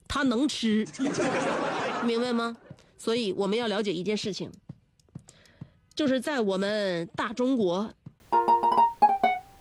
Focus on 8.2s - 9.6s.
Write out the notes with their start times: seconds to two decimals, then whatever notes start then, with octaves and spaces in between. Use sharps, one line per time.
8.32 F4 A#4 A#5
8.48 A#5
8.63 A#5
8.72 B5
8.77 A#5
9.02 G#5
9.09 G5
9.23 F#5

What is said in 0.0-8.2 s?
他能吃，明白吗？所以我们要了解一件事情，就是在我们大中国，